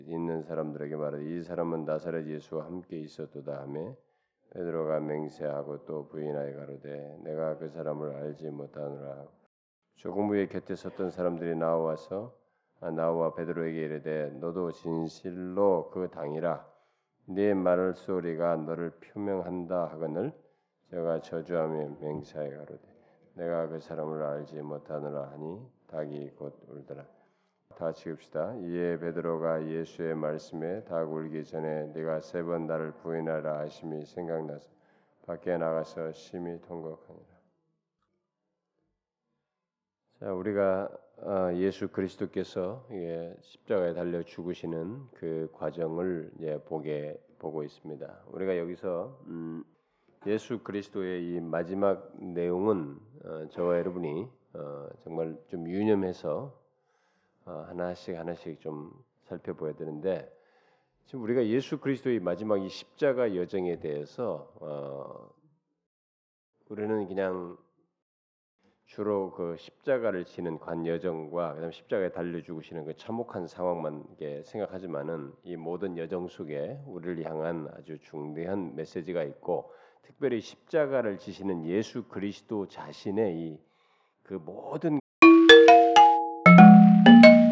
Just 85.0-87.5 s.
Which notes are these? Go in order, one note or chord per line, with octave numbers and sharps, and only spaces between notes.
E4
A#4
F5
G#5
F3
G#3
A#3
D#5